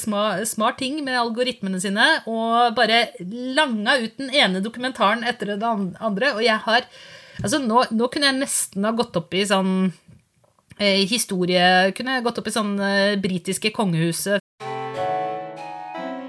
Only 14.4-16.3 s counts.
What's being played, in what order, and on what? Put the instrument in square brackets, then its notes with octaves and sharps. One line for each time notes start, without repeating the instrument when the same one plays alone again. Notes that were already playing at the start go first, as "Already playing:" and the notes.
[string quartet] C3 A5 B5 [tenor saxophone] A3 [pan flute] G5
[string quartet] D#3 E3 E4 [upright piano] C#5 F#5 [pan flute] E5
[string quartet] D#4 [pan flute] G#5
[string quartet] F#3 C4 C#4 [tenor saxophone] E4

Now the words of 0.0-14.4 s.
smart, smart ting med algoritmene sine og bare langa ut den ene dokumentaren etter den andre. Og jeg har Altså, nå, nå kunne jeg nesten ha gått opp i sånn eh, historie Kunne jeg gått opp i sånn eh, britiske kongehuset